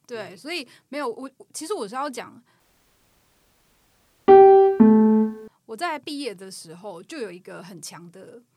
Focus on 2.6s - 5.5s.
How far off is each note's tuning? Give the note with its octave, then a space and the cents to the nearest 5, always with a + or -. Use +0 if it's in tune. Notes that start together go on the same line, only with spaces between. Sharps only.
G4 -15
A3 -20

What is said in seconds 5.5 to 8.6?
我在毕业的时候就有一个很强的